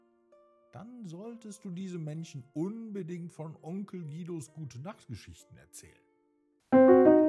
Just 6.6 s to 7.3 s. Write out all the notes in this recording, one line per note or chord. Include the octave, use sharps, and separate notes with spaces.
C4
F#4
D#4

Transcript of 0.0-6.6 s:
Dann solltest du diesem Menschen unbedingt von Onkel Guidos Gute Nachtgeschichten erzählen.